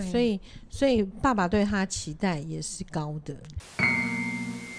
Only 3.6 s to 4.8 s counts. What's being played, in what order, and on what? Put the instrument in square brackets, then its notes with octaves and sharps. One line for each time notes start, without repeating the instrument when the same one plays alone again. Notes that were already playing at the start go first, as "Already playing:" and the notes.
[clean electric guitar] B2 F#3 A#3 [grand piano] C7 C#7